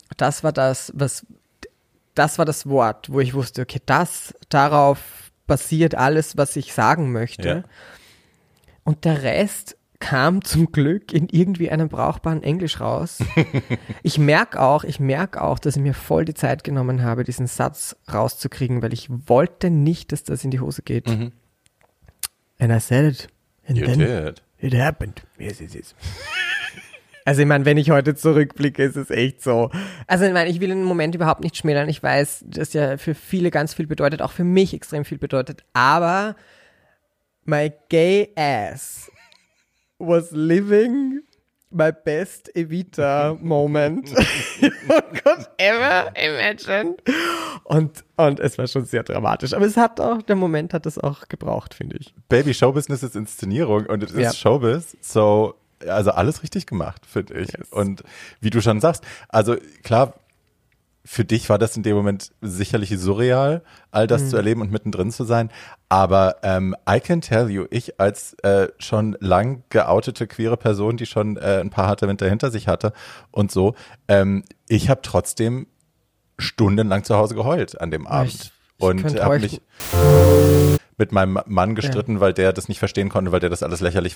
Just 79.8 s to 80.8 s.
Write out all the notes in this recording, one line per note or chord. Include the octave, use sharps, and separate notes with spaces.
F2
D3
F#2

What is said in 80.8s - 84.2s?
mit meinem Mann gestritten, weil der das nicht verstehen konnte, weil der das alles lächerlich